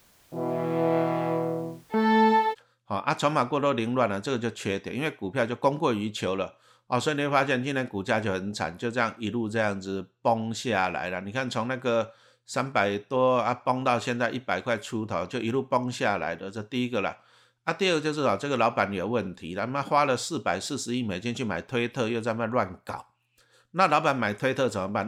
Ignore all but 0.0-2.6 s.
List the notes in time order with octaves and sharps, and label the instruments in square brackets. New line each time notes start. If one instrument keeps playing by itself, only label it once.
[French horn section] B2 E3
[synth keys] A3 [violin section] A4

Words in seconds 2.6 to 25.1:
好啊，筹码过多，凌乱了，这个就缺点，因为股票就供过于求了啊。所以你会发现今年股价就很惨，就这样一路这样子崩下来了。你看从那个三百多啊崩到现在一百块出头，就一路崩下来的，这第一个了。啊，第二个就是啊，这个老板有问题，他妈花了四百四十亿美金去买推特，又在那乱搞。那老板买推特怎么办？